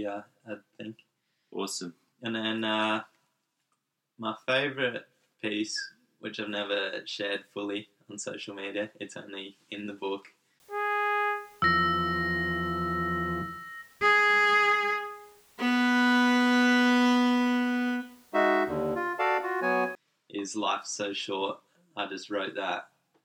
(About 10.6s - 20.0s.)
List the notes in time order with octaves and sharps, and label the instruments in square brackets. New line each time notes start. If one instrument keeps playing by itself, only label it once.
[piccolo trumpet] G#4
[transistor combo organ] E2 F3 [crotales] E6 A#6
[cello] G#4
[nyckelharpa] B3 B4
[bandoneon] G#3 D#4 F#4 E5
D#2 D3
F4
F#4 A4 D5 F5 A5
F4 F#4
F#3 B3 C#5 G#5